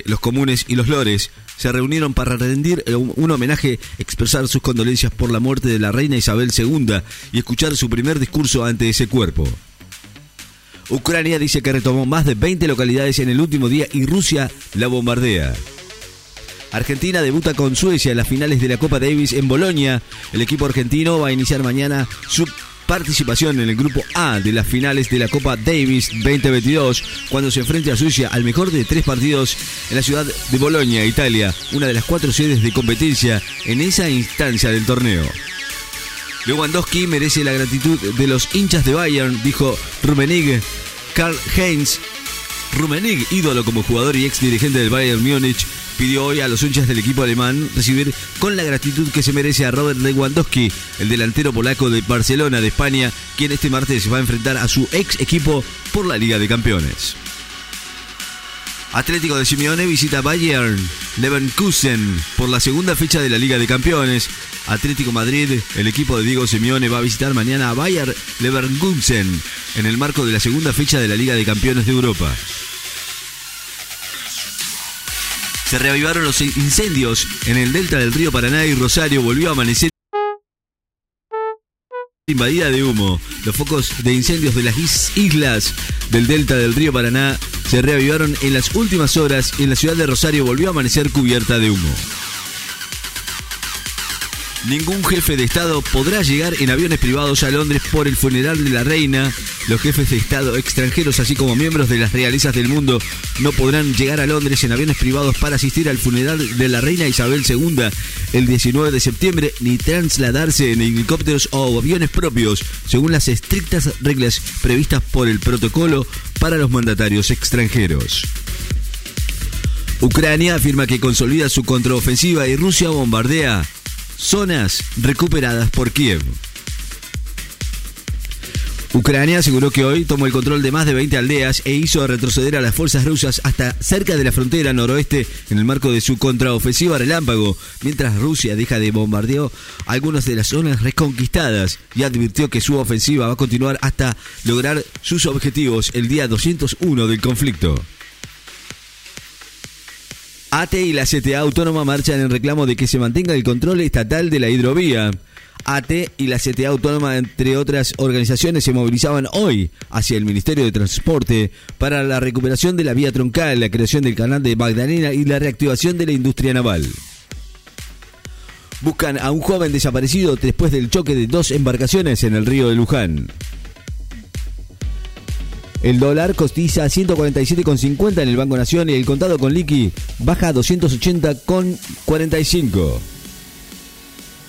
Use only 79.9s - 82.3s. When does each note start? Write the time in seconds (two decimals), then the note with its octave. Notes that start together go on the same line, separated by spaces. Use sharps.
80.14 G#4
81.32 A4
81.92 B4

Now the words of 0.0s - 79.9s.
los comunes y los lores se reunieron para rendir un homenaje, expresar sus condolencias por la muerte de la reina Isabel II y escuchar su primer discurso ante ese cuerpo. Ucrania dice que retomó más de 20 localidades en el último día y Rusia la bombardea. Argentina debuta con Suecia en las finales de la Copa Davis en Bolonia. El equipo argentino va a iniciar mañana su participación en el grupo A de las finales de la Copa Davis 2022 cuando se enfrente a Suecia al mejor de tres partidos en la ciudad de Bolonia, Italia, una de las cuatro sedes de competencia en esa instancia del torneo. Lewandowski merece la gratitud de los hinchas de Bayern, dijo Rummenigge. Karl Heinz, Rummenigge, ídolo como jugador y ex dirigente del Bayern Múnich, pidió hoy a los hinchas del equipo alemán recibir con la gratitud que se merece a Robert Lewandowski, el delantero polaco de Barcelona de España, quien este martes va a enfrentar a su ex equipo por la Liga de Campeones. Atlético de Simeone visita Bayern Leverkusen por la segunda fecha de la Liga de Campeones. Atlético Madrid, el equipo de Diego Simeone va a visitar mañana a Bayern Leverkusen en el marco de la segunda fecha de la Liga de Campeones de Europa. Se reavivaron los incendios en el delta del río Paraná y Rosario volvió a amanecer